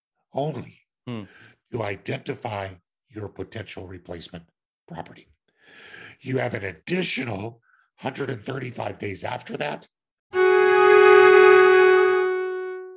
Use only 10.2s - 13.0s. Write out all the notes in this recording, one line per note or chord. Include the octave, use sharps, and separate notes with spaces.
F#4 G#4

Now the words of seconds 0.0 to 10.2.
only Hmm. To identify your potential replacement property. You have an additional 135 days after that